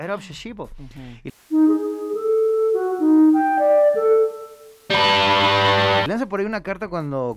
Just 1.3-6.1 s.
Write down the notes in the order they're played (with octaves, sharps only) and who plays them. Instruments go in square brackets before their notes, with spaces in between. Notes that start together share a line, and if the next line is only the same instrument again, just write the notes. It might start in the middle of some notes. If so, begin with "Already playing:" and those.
[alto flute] D#4
G#4
A4
F#4
D#4
G5
D5
A4
[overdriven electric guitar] G3 B4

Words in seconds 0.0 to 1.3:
era obsesivo. Y